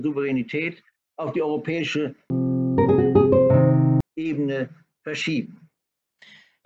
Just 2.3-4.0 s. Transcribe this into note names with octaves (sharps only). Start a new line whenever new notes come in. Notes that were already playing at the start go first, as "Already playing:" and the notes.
Already playing: C3 F3
A#4
G#4
F#4
G#4
C5
C3 D#3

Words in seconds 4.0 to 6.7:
Ebene verschieben.